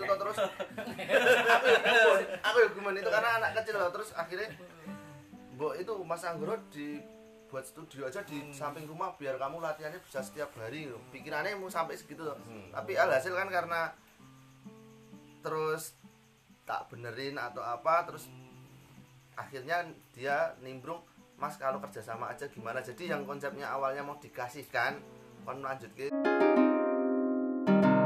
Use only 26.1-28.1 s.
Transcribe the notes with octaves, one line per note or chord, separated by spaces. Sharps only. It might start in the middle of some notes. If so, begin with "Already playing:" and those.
Already playing: C#4 D#4
F4 G#4
D#4 G4
C4 D#4
D#3 G3
C3 D#3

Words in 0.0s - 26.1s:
toh, terus aku ya gumun, aku ya gumun itu karena anak kecil loh terus akhirnya Mbok itu Mas Anggoro di buat studio aja di samping rumah biar kamu latihannya bisa setiap hari. Loh. pikirannya mau sampai segitu loh. tapi alhasil kan karena terus tak benerin atau apa terus akhirnya dia nimbrung mas kalau kerjasama aja gimana? Jadi yang konsepnya awalnya mau dikasihkan kon lanjut ke